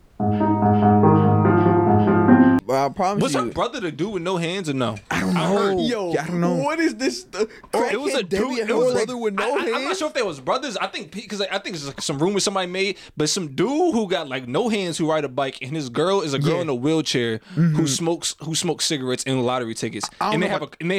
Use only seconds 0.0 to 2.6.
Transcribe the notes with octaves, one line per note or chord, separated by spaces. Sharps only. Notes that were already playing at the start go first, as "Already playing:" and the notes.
G#2
D#4
G#2
G#2
D#3
G#2
F3
F3
G#2
F3
C4